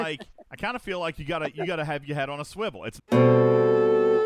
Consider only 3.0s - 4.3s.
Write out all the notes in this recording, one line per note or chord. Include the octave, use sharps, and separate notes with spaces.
B2 G3 C4 A4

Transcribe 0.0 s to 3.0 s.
like I kind of feel like you gotta you gotta have your head on a swivel. It's